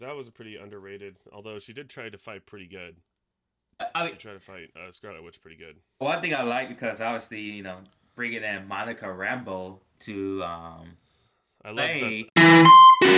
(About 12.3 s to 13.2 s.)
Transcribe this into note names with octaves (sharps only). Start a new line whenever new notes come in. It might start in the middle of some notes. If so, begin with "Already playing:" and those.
E3
C6
C#4 F#4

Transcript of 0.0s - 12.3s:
That was a pretty underrated, although she did try to fight pretty good. I I She mean, tried to fight uh, Scarlet Witch pretty good. one thing I like because obviously you know bringing in Monica Rambeau to um I love Hey, that.